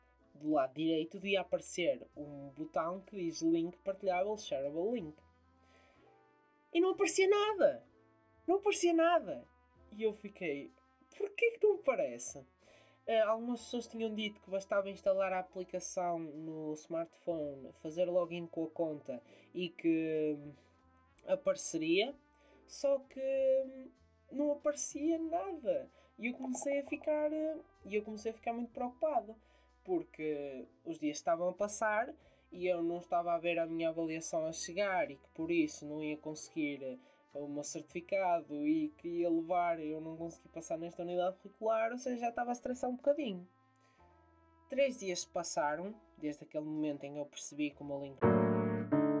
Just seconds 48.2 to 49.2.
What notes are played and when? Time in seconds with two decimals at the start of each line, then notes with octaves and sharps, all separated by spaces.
48.21 A2 F#3 A#3 D4
48.92 D3 A3 D#4